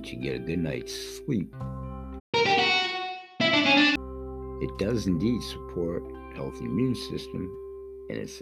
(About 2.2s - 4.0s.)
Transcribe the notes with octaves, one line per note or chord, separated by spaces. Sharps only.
A#4
G4
F#4
E4
D4
C#4
D4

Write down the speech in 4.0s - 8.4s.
It does indeed support healthy immune system, and it's